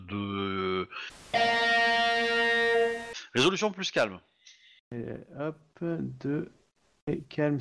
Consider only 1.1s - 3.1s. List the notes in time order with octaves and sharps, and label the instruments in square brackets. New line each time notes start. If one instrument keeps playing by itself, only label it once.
[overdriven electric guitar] A#4 F5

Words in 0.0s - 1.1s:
de